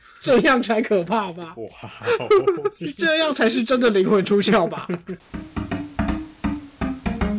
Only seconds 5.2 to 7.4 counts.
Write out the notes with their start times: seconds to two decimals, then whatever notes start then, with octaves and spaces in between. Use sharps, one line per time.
5.34 D#4
5.56 D#4
5.71 D4
5.99 D4
6.08 D#4
6.44 D4
6.81 C4
7.06 A#3
7.21 G#3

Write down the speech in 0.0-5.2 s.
这样才可怕吧？哇哦， 这样才是真的灵魂出窍吧？